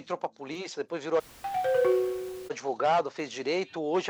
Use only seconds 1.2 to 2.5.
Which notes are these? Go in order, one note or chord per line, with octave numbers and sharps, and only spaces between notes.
G5
F#5
C5
B4
F#4